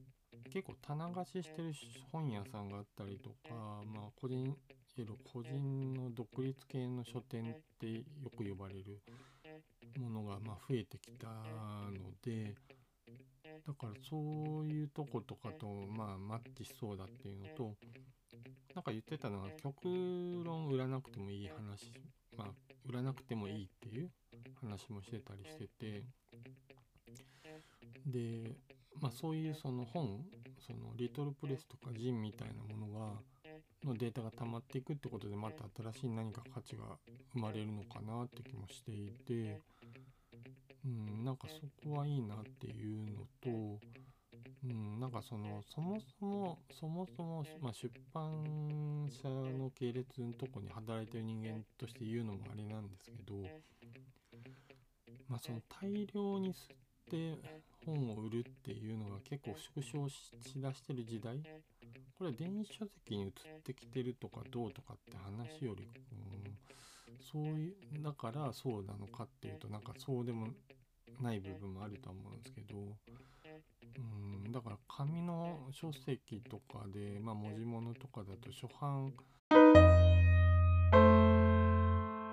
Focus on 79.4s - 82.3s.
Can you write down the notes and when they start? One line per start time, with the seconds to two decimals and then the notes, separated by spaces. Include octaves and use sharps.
79.51 D#4 B4
79.75 F2 D#5
80.92 A3 C5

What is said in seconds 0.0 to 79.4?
結構棚貸ししてる本屋さんがあったりとか、まあ、個人いわゆる個人の独立系の書店ってよく呼ばれるものがま増えてきたのでだからそういうとことかとまあマッチしそうだっていうのとなんか言ってたのは極論売らなくてもいい話まあ売らなくてもいいっていう話もしてたりしててでまあそういうその本そのリトルプレスとかジンみたいなものがのデータが溜まっていくってことでまた新しい何か価値が生まれるのかなって気もしていてうん、なんかそこはいいなっていうのと、うん、なんかそのそもそもそもそも、まあ、出版社の系列のとこに働いてる人間として言うのもあれなんですけど、まあ、その大量に吸って本を売るっていうのが結構縮小しだしてる時代これは電子書籍に移ってきてるとかどうとかって話より、うんそういうだからそうなのかっていうとなんかそうでもない部分もあると思うんですけどうんだから紙の書籍とかで、まあ、文字物とかだと初版